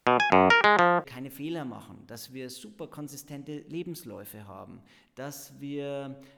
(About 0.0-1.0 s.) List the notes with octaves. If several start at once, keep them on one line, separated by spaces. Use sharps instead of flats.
B2
G#5
F#2
A#4
G#3
F3